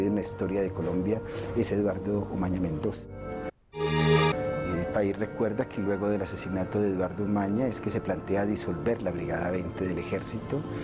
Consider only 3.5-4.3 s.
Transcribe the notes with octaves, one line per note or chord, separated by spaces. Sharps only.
D#2 G#4 A#5 D6